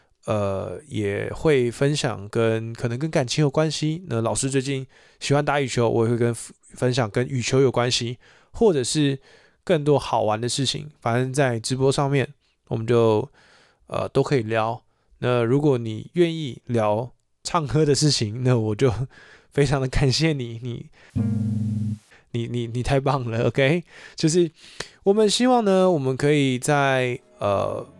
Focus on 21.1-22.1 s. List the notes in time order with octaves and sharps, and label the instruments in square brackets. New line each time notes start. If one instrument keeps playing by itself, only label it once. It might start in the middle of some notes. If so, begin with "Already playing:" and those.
[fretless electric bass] G#2 B2 G#3 A#3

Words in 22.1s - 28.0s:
你你你太棒了，OK？就是我们希望呢，我们可以在呃